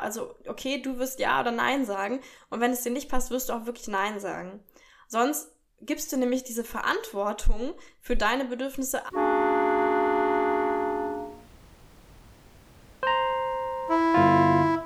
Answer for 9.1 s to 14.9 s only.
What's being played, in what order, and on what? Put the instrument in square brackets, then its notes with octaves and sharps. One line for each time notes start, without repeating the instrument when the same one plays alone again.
[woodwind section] A#3 C#4 D4 F#4 G#4
[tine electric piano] C5 A#5
[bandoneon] E4
[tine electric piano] G1 F4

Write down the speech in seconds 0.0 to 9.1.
also okay, du wirst ja oder nein sagen. Und wenn es dir nicht passt, wirst du auch wirklich nein sagen. Sonst gibst du nämlich diese Verantwortung für deine Bedürfnisse